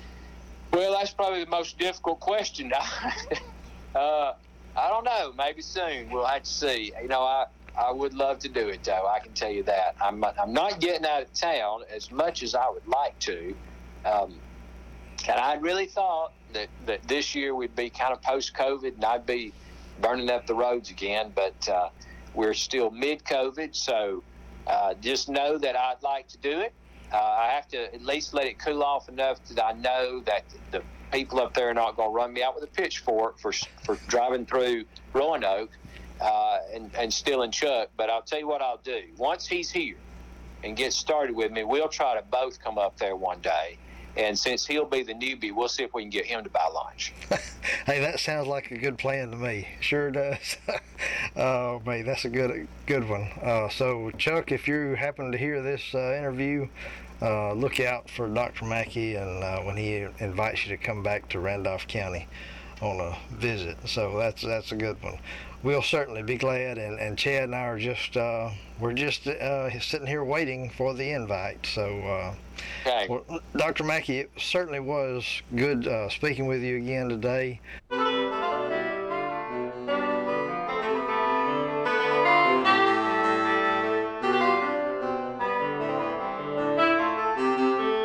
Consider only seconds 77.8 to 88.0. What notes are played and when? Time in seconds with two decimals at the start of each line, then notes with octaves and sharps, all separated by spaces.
77.91 C3 B4
77.98 A4
78.05 B4
78.11 G3
78.30 A3 A4
78.41 F4
78.49 B2 D4
78.59 D4
78.69 G3 E4
78.89 G3
79.09 D3 F4
79.29 A3
79.49 B2
79.68 B2
79.87 G3 D4
80.07 B2
80.27 D3 B3
80.47 F3
80.66 A3 C4
80.80 A3
80.87 C3
80.94 B3
81.06 A3
81.26 C3
81.46 D3
81.66 A3
81.85 A3 B3
81.98 B3
82.04 D3
82.11 B3
82.24 E3 F4
82.44 C3
82.64 A2 G4
82.84 A2
83.03 G3 A4
83.23 A2
83.43 G3
83.62 A2
83.82 A3
84.01 A3
84.21 B2 G4
84.32 G4
84.41 G3 F4
84.61 C3 D4
84.80 C3
85.00 B2 C4
85.20 B2
85.39 G3 B3
85.59 D3
85.79 A2 A3
85.88 C4
85.98 E3 B3
86.18 G3 C4
86.38 D3
86.57 A2 D4
86.77 A2 E4
86.97 A3 F4
87.17 A3 A4
87.36 C3 G4
87.56 C3
87.76 A3